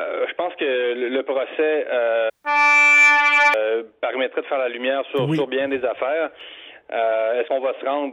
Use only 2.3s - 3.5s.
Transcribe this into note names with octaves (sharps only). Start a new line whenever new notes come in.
D4